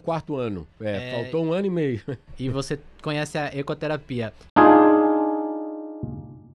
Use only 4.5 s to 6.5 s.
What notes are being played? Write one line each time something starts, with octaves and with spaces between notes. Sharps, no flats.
D4 D#4 F4 G#4 G#5